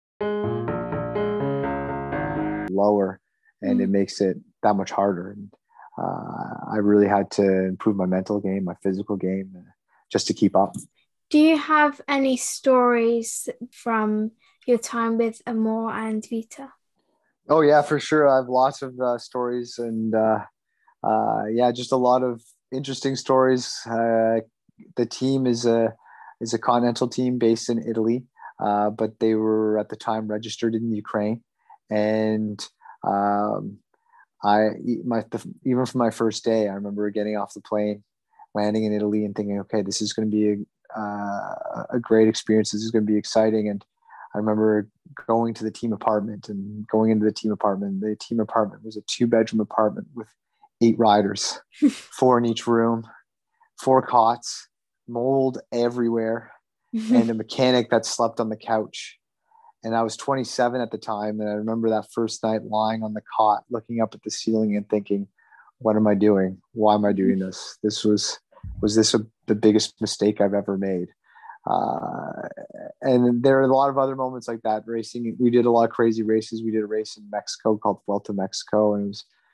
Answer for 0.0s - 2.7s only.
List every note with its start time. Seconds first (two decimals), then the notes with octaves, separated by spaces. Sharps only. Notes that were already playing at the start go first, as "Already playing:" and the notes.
0.21 G#3
0.43 A#2
0.68 A#1
0.92 A#1
1.15 G#3
1.40 C#3
1.63 C#2
1.88 C#2
2.12 G#1
2.36 G#2